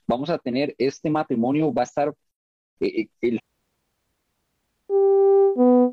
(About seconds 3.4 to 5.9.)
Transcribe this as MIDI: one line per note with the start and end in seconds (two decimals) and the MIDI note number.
4.91 5.50 67
5.57 5.85 59